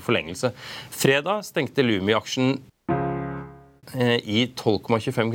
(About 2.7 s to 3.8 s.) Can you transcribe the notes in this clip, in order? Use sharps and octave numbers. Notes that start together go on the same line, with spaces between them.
C#2 C#3 F3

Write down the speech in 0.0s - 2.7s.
om forlengelse. Fredag stengte Lumi-aksjen